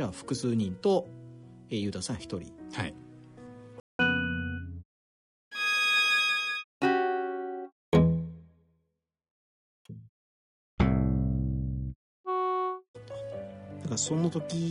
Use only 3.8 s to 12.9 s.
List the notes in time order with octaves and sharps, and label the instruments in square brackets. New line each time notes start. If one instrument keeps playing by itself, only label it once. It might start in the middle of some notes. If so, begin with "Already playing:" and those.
[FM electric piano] F2 C#3 [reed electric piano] A#3 B3 [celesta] F#6 D#7 F#7
[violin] D#6 G#6
[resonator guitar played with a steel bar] C#4 F#4 G4
[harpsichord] E2 G#3
[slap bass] C2 A2
[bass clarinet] F#4